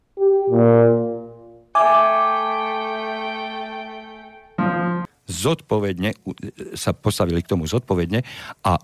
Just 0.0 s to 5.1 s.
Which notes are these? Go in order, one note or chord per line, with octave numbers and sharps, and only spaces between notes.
G4
A#2
A3 E5 G5 G#5 D6
F3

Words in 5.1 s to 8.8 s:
zodpovedne, sa postavili k tomu zodpovedne a